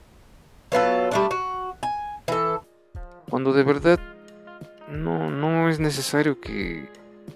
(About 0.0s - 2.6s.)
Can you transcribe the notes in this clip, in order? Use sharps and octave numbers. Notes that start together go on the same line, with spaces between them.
F#3 B3 F4 A4
G3 A3 D4
F#4
G#5
E3 A4